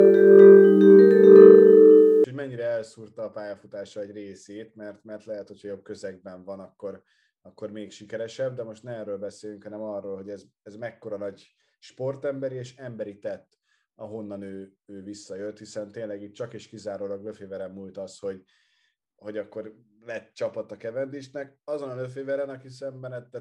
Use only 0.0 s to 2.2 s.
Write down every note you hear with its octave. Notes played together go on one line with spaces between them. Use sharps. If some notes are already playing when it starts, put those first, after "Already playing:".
Already playing: G3 F4 G4 A4 D5
G3 G4
G3 G4
D#4
G4
A3
A#4
A3 A4
G4
D#4 A4
D#4
D#4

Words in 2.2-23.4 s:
hogy mennyire elszúrta a pályafutása egy részét, mert, mert lehet, hogyha jobb közegben van, akkor, akkor még sikeresebb, de most ne erről beszélünk, hanem arról, hogy ez, ez mekkora nagy sportemberi és emberi tett, ahonnan ő, ő visszajött, hiszen tényleg itt csak és kizárólag Löféveren múlt az, hogy, hogy akkor lett csapat a Kevendisnek. Azon a Löféveren, aki szemben